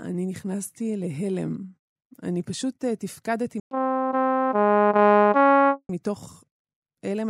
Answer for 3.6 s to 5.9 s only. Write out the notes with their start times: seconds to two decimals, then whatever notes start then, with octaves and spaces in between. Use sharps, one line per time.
3.73 C4
4.13 C4
4.54 G#3
4.94 G#3
5.35 C#4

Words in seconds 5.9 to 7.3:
מתוך הלם,